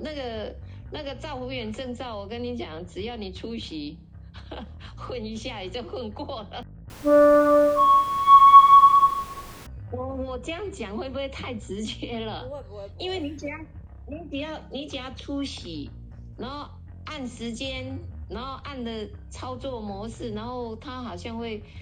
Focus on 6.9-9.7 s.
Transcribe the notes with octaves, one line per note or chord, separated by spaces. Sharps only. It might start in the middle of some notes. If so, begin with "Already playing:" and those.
D4
C#6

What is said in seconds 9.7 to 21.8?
我我这样讲会不会太直接了？不会不会，因为你只要你只要你只要出席，然后按时间，然后按的操作模式，然后他好像会